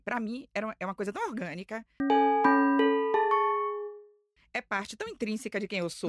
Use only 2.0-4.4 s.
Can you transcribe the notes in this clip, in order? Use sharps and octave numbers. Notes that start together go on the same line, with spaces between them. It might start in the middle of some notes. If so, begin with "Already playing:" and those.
Already playing: C#4
A4 G#5
C#4 B5
A4
G#4 A5
C#6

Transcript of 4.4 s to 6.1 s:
é parte tão intrínseca de quem eu sou.